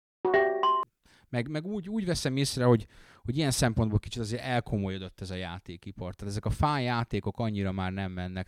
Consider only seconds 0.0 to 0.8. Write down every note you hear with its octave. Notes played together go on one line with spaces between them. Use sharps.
F#4
G4 E5
C6